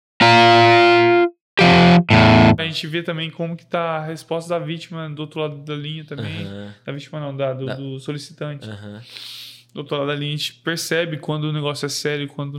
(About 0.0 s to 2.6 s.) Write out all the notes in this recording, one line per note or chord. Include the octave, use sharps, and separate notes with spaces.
F4 A#5
F3 G4
E2 A2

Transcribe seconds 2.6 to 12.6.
a gente vê também como que tá a resposta da vítima do outro lado da linha também. aham, Da vítima não, da, do, Da- do solicitante. aham, Do outro lado da linha a gente percebe quando o negócio é sério e quando